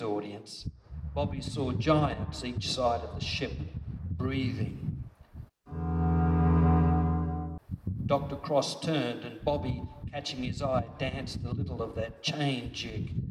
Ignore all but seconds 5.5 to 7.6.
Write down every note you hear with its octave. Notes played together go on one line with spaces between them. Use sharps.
E2 D3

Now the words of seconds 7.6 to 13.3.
Dr. Cross turned, and Bobby, catching his eye, danced a little of that chain jig,